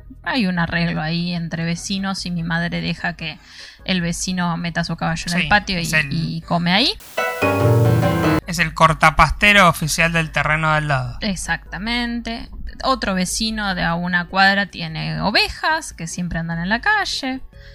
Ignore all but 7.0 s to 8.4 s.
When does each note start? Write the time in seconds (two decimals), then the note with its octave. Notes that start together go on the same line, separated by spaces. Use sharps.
7.17 B4 E5 F#5
7.42 G2 C#4 A#4 D#7
7.60 A#2 D3
7.85 E2
8.02 E2 C4
8.23 D#2 E5